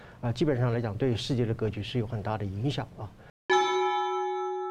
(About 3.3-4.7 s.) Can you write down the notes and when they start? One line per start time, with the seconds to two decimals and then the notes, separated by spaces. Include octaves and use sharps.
3.50 F#4 G#5 E6